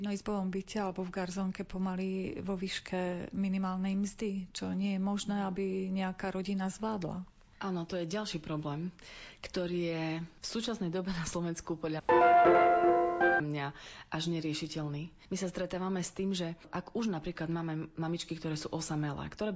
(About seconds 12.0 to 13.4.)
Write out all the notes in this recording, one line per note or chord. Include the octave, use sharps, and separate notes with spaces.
F4 B4 A5
F5
F5
F4 A4 C5 E5
F5
F4 B4
F4 C5 G5